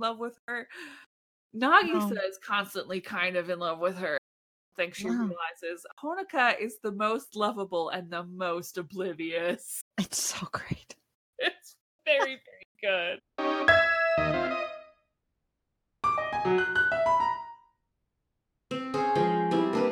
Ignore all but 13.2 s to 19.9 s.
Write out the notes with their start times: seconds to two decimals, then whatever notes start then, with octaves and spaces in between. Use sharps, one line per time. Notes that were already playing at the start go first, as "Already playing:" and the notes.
13.38 C#4 D#4 G4
13.68 E5 E6 G#6
14.17 D#2 D#5
14.34 C4 F4
14.51 D#5
16.04 D6
16.18 D#5
16.33 G#5
16.45 F#3
16.58 F#6
16.75 F#6
16.92 E5
17.06 B5
17.20 A#5
18.71 C4
18.94 C#4 G#4 C5
19.15 F3 G#3 G5
19.51 G3 C4 E4
19.73 A#3 D4 B4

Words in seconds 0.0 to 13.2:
love with her. Nagisa oh. No. is constantly kind of in love with her. Think she Wow. realizes Honoka is the most lovable and the most oblivious. It's so great. It's very, very